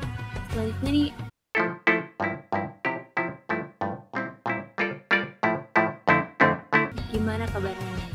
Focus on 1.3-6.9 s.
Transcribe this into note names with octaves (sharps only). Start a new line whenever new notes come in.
F3 A3 E4 A4
F3 A3 E4 A4
G2 F3 A#3 E4
G2 F3 A#3 E4
C3 F3 C4 E4 G4
C3 F3 C4 E4 G4
G2 F3 A3 E4
G2 F3 A3 E4
A#2 G3 C4 E4
A#2 G3 C4 E4
G3 A#3 F4 A4 D5
G3 A#3 F4 A4 D5
A2 F3 A3 E4
A2 F3 A3 E4
F2 D3 A3 C4 E4
F2 D3 A3 C4 E4
D3 A3 E4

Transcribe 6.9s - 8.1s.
gimana kabarnya?